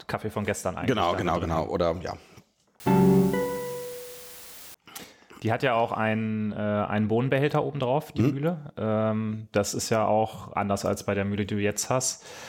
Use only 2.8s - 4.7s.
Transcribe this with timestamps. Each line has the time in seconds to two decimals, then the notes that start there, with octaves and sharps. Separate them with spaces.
2.86 C#2 C#3 F#3 G3 A5
3.33 B4